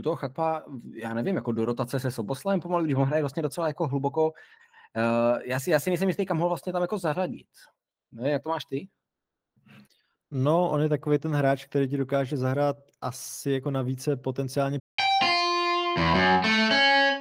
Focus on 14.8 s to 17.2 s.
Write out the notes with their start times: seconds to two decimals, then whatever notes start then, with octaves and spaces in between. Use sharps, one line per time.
15.00 G5
15.22 F4
15.97 E2
16.15 F#2
16.44 A3
16.71 C#4